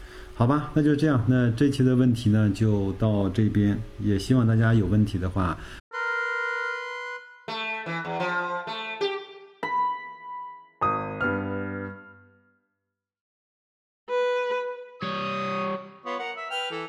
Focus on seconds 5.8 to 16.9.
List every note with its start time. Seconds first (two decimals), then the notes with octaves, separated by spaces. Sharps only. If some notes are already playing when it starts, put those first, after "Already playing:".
5.93 A#4 B4 C6
7.48 A3
7.86 E3
8.05 E2
8.20 F3
8.67 A3
9.01 G4
9.63 B5
10.81 G#1 D#6
11.21 G2 B3 F6
14.10 B4
15.02 G3 C#5 D#6
16.05 B3 F4 C#5
16.19 A#4 F#5
16.36 E5
16.50 B4 G5 F6
16.71 E3 A4